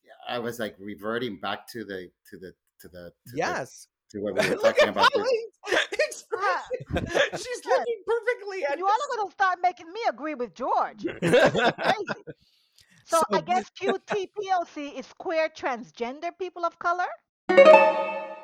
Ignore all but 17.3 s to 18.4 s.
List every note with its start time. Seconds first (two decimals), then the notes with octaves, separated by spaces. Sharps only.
17.49 F#4
17.57 C#5
17.65 D#5
17.73 A5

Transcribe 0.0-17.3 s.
I was like reverting back to the to the to the to, Yes. the, to what we were talking about. the- She's looking perfectly at You all are going to start making me agree with George. So, So I guess QTPOC is queer transgender people of color.